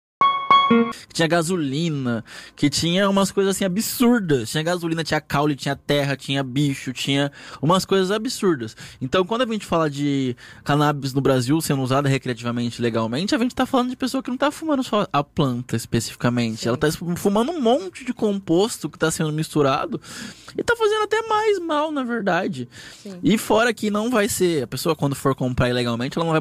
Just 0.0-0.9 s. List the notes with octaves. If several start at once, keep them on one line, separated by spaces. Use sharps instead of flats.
C#6
C#6
A#3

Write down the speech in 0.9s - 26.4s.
que tinha gasolina, que tinha umas coisas assim absurdas. Tinha gasolina, tinha caule, tinha terra, tinha bicho, tinha umas coisas absurdas. Então, quando a gente fala de cannabis no Brasil sendo usada recreativamente legalmente, a gente tá falando de pessoa que não tá fumando só a planta especificamente. Sim. Ela tá fumando um monte de composto que tá sendo misturado e tá fazendo até mais mal, na verdade. Sim. E fora que não vai ser, a pessoa quando for comprar ilegalmente, ela não vai